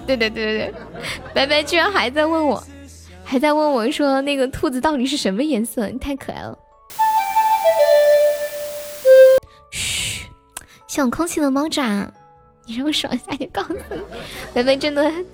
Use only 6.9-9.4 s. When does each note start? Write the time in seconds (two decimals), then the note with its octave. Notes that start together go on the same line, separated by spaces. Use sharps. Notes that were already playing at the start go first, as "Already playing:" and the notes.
6.98 A5
7.17 G5
7.35 A5
7.50 G5
7.64 E5
7.78 D5
9.05 C5